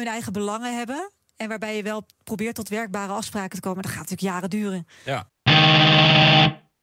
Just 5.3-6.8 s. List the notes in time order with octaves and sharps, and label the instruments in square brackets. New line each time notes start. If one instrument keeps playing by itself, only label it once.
[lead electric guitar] C#2 D#3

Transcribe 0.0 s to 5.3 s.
hun eigen belangen hebben... En waarbij je wel probeert tot werkbare afspraken te komen, dat gaat natuurlijk jaren duren. Ja,